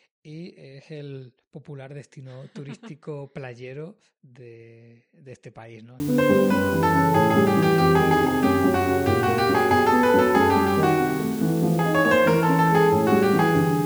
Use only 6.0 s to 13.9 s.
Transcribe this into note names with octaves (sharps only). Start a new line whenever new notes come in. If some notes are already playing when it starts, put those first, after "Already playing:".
Already playing: D3
B3
C5
G3
F#2 B4
E3
A4
C#3
A2 G#4
G3 G#4
G4
E3
G4
F2 G4
D#3 G#4
G#4
C3 G#4
F#2 G4
F#3
F#4
C#3
A#2 G4
A#3 F#4
G4
F#3
G#4
B2 G#4
A4
B3
B4
F#3 A4
F#2 G#4
G4
G3
G4
D#3
F#4
C3
A3
E3
F3
G#4
D#4
C#5
A#3 C#5
C5
E3 A#4
A4
C#4
A4
G#3
G#4
A2
G3 F#4
G4
E3
G#4
D3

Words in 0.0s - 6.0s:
y es el popular destino turístico playero de, de este país, ¿no?